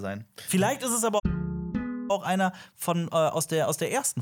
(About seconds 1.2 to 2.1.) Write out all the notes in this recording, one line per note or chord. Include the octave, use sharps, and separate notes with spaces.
D2 D3 F3 G#3
G#3 B3